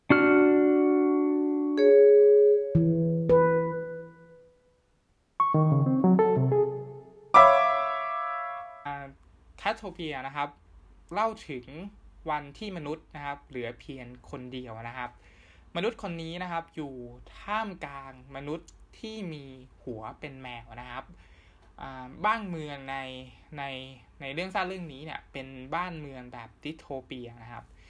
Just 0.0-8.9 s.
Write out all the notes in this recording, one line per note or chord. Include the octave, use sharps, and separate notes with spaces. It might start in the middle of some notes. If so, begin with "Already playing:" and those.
D4 F#4 F6
G#4 C#5
E3
B4
C#6
D#3
C#3
C4
F#3
A4
C3
G#4
C#5 E5 F5 B5 D6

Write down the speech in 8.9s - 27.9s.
Catopia นะครับ เล่าถึงวันที่มนุษย์นะครับเหลือเพียงคนเดียวนะครับมนุษย์คนนี้นะครับอยู่ท่ามกลางมนุษย์ที่มีหัวเป็นแมวนะครับบ้านเมืองในในในเรื่องสั้นเรื่องนี้เนี่ยเป็นบ้านเมืองแบบดิโทเปียนะครับ